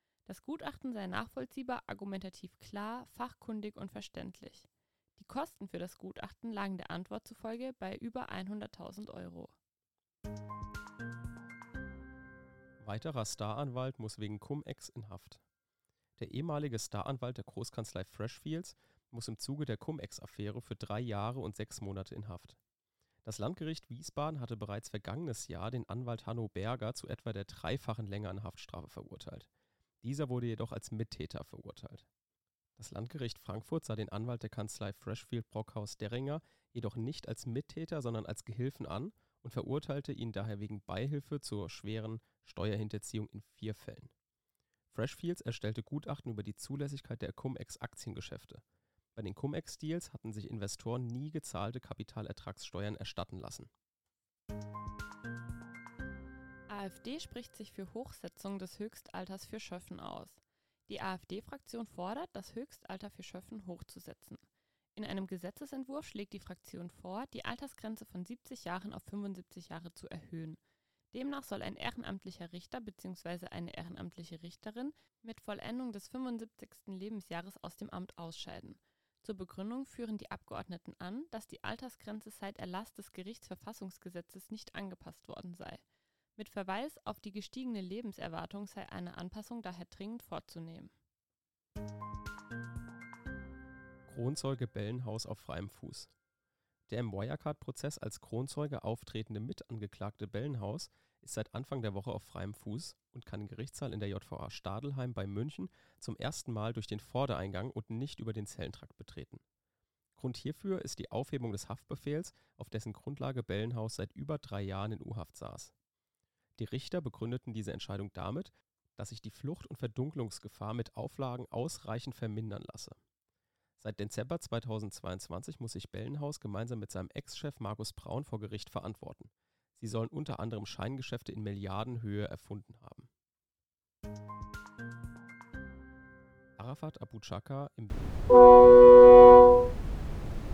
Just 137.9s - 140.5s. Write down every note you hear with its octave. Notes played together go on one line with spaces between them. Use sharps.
B3 F#4 B4